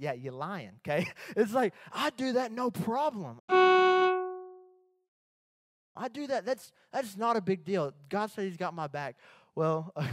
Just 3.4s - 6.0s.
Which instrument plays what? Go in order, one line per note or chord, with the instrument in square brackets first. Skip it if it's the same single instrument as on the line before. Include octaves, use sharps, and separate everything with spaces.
[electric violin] F#4